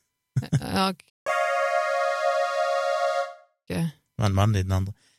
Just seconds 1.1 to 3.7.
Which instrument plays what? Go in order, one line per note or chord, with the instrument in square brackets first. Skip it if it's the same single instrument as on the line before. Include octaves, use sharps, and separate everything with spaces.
[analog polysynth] C#5 D#5 F5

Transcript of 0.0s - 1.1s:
Ja, ok.